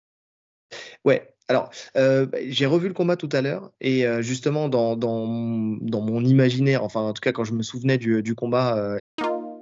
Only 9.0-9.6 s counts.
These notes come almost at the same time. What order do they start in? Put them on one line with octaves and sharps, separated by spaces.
D#4 A#3 F4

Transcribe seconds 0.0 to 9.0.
Ouais, alors, euh, j'ai revu le combat tout à l'heure et euh, justement dans, dans, dans, mon imaginaire, enfin en tout cas quand je me souvenais du, du combat, euh,